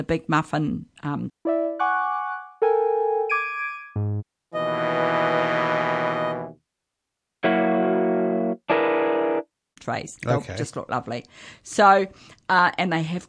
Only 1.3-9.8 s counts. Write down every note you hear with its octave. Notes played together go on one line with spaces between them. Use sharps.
E4 D5 E5
F#5 G#5 C#6 D6 F#6
A4 A#4 G5 G#5
D6 G#6 D7 D#7
G#2
D#2 B2 E3 D#5
F#3 A#3 E4 F#4
D4 E4 G#4 A#4 B4